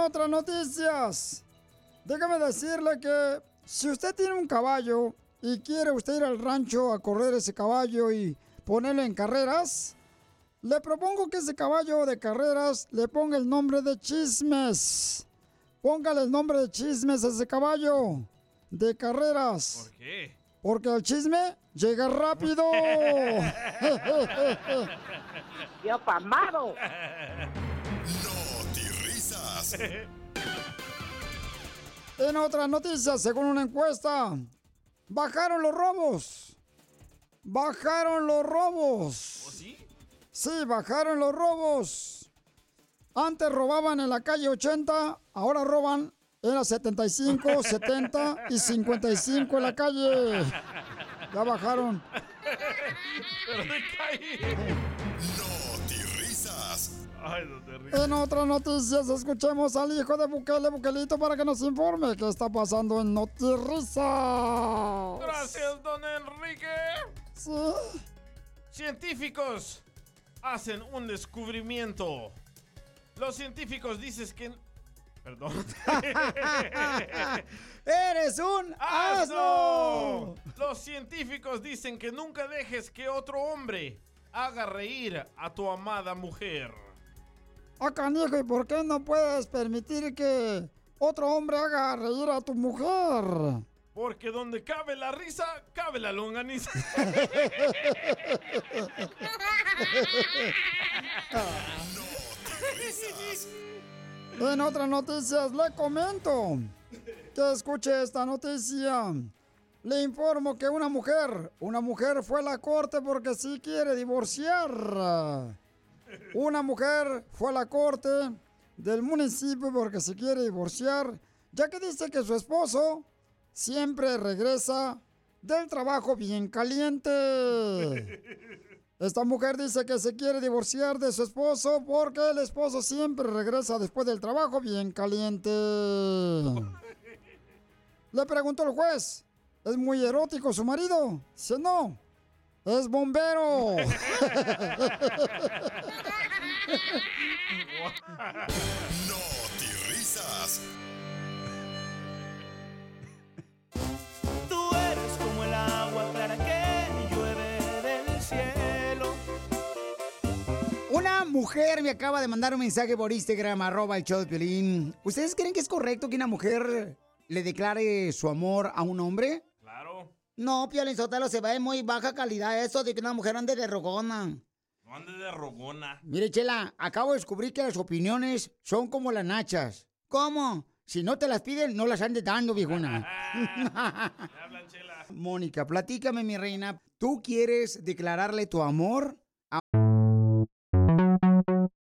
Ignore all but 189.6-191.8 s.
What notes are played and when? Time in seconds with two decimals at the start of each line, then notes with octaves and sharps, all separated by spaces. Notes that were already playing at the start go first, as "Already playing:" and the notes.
189.74 A2
190.73 F#2
190.88 E3
190.98 F#3
191.23 F#3
191.48 F#3